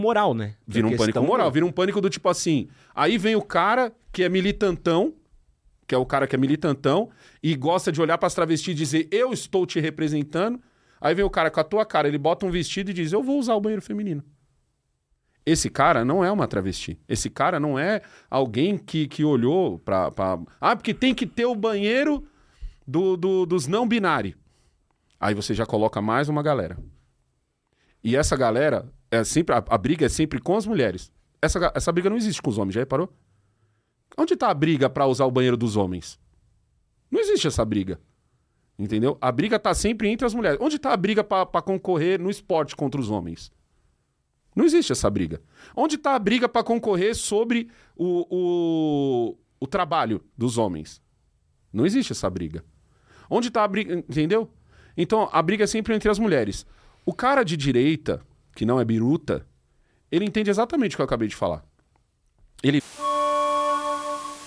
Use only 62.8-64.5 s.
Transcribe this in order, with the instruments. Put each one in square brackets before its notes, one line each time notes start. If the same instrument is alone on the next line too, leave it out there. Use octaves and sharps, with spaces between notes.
[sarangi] D4 [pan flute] C#6